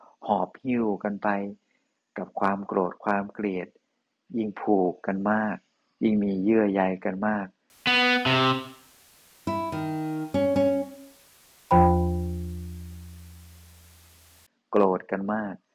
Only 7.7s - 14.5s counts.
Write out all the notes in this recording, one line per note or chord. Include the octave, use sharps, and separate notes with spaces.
B3
C3
E4
D#3
C#4
C#4
E2 F3 F4 C5 G5 B5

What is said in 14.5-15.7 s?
โกรธกันมาก